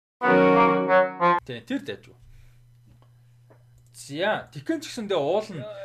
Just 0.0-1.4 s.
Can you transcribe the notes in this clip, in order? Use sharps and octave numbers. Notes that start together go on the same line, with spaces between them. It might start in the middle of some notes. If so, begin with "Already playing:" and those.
D#3 F#3 B3 C#4 F#4 A#4
A#3
F#3
F3